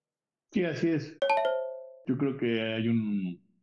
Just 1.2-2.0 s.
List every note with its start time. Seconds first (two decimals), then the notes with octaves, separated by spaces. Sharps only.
1.22 C#5
1.30 A5
1.37 E5
1.45 C5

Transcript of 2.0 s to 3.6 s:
Yo creo que hay un